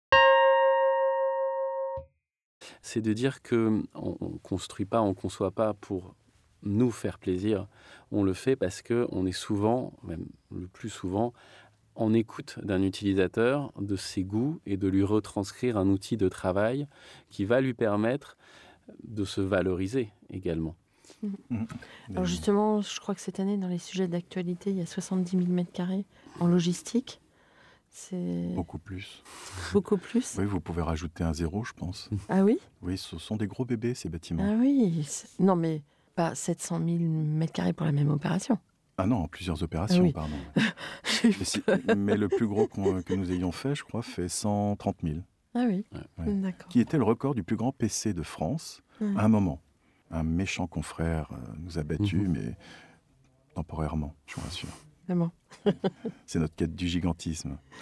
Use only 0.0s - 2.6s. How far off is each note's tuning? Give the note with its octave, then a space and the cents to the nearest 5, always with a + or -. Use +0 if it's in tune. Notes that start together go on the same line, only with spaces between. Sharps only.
C5 +45 A#5 +0